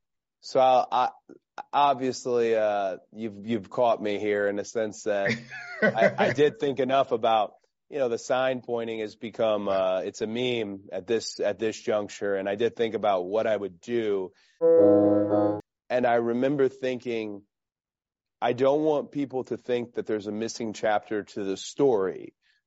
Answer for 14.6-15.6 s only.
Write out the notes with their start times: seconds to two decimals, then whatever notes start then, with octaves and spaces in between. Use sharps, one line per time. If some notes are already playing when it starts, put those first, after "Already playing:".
Already playing: E3
14.77 G#2
15.03 E3
15.28 G#2